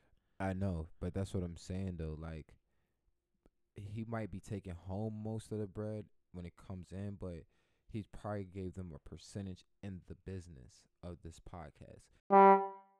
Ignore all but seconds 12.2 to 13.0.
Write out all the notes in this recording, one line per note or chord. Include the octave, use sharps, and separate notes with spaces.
G3